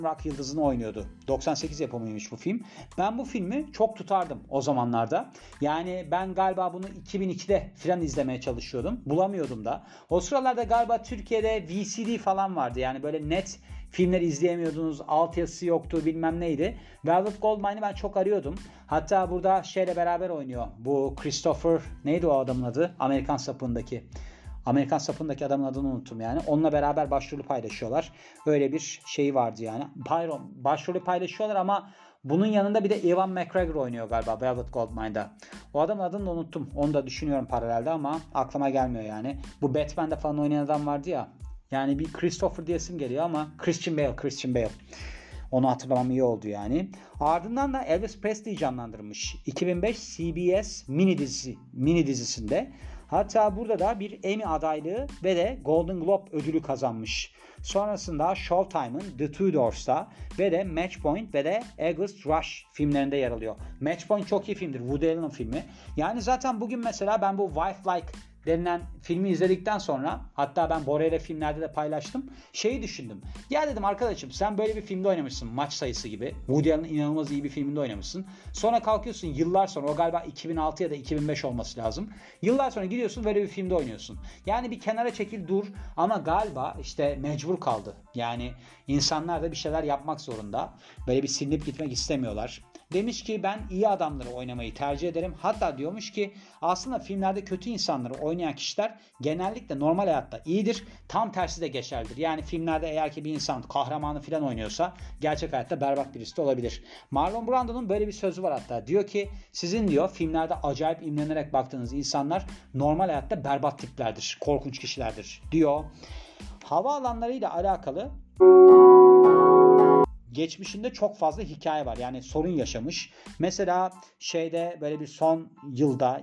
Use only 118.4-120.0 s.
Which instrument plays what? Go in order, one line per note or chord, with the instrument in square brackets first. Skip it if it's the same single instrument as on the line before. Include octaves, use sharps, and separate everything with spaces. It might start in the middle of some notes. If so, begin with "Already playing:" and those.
Already playing: [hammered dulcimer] F#3 C#4 F#4
E3 B3 F#4
C#3 E3 C#4 F#4
C#3 E3 C#4